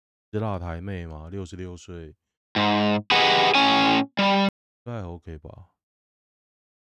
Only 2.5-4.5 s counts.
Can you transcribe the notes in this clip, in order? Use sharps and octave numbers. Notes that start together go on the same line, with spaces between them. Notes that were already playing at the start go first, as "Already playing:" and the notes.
G#2
G4 G#4 B4 D#5 F#5
A2 C#4 G#5
G3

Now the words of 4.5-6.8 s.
应该还 OK 吧？